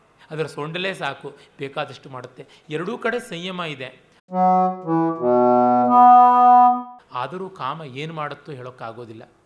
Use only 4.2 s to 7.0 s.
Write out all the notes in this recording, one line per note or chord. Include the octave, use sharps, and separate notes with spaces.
F#3
E3
B2
B3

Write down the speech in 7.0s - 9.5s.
ಆದರೂ ಕಾಮ ಏನು ಮಾಡುತ್ತೋ ಹೇಳೋಕ್ಕಾಗೋದಿಲ್ಲ.